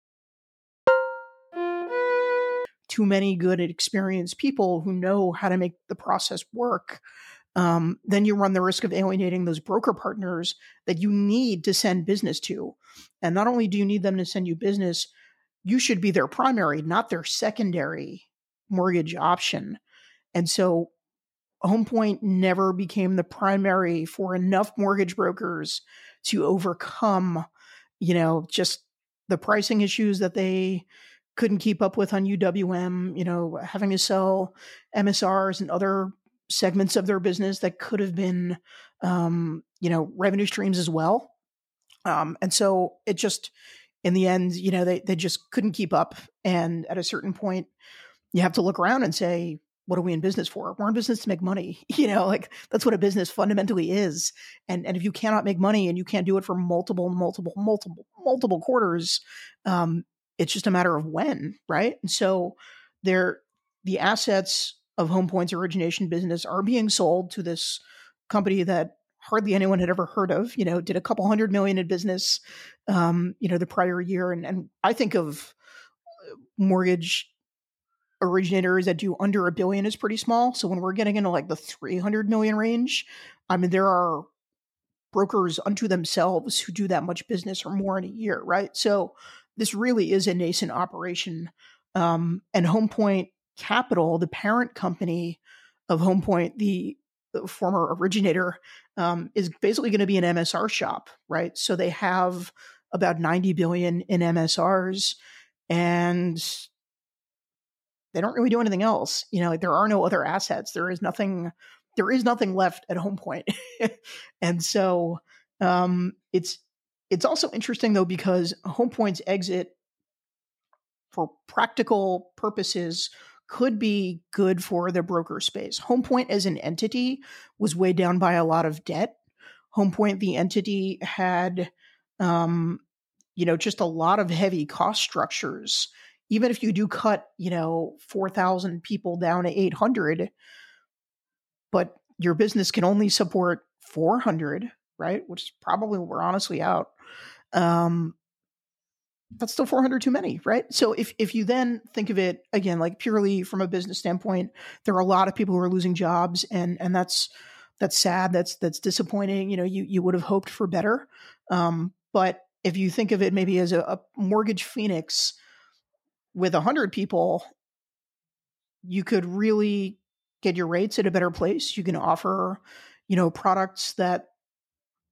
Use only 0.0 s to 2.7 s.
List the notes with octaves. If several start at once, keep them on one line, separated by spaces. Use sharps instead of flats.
C5 A#5 F6
F4
B4